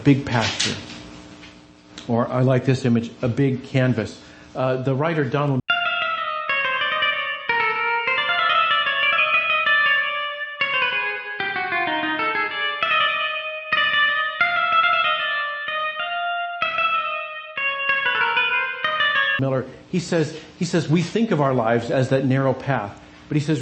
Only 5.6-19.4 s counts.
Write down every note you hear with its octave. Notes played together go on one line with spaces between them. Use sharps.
F5
E5
E5
D#5
C#5
C5
D5
D#5
D5
C#5
A#4
A4
A#4
C5
D5
F5
E5
D#5
E5
D5
C#5
D5
E5
D#5
E5
D#5
D5
C#5
D5
C#5
C5
B4
G#4
G4
F#4
F4
D#4
D#4
A4
G#4
D5
E5
D#5
D5
D#5
D#5
D5
D5
D#5
F5
E5
E5
F5
E5
D#5
D5
D#5
F5
E5
E5
D#5
C#5
C#5
B4
A4
A#4
B4
C5
D#5
D5
C#5